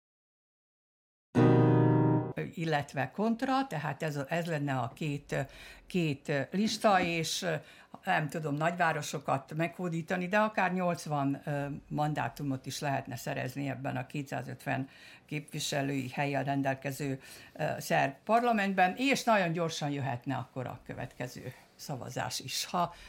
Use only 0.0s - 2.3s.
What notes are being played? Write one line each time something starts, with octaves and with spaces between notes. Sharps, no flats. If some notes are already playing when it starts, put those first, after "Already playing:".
F2 B2 D#3 G3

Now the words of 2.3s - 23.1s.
illetve kontra, tehát ez, ez lenne a két, két lista, és nem tudom, nagyvárosokat meghódítani, de akár 80 mandátumot is lehetne szerezni ebben a 250 képviselői helyen rendelkező szerb parlamentben, és nagyon gyorsan jöhetne akkor a következő szavazás is, ha